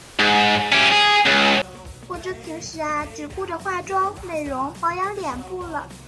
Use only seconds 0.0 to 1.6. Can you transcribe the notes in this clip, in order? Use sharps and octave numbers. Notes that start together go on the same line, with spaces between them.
G#2
C#4 G4
G#4
C#2